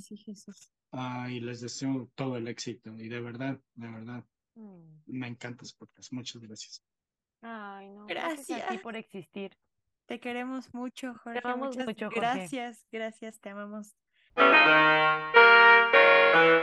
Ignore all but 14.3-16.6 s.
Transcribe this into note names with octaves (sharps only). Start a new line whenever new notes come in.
E3 G3 A3 B3 C#4
A2 C#3 F3 D#4
D#3
G3 A#3 A#4
D#3 G#3 F4 A#4 C#5
E3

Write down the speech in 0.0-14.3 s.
sí, Jesús. Ah, y les deseo todo el éxito. Y de verdad, de verdad, Mm. me encanta este podcast. Muchas gracias. Ay, no, gracias a ti Gracias. por existir. Te queremos mucho, Jorge. amamos Muchas mucho, Jorge. gracias, gracias, te amamos.